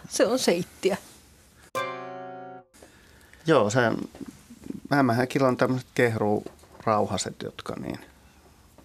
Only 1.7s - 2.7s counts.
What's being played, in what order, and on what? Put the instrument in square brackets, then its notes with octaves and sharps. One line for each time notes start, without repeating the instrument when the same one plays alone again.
[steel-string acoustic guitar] C3 F#3 C#4 [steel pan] C5 D6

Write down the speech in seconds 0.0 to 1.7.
Se on seittiä.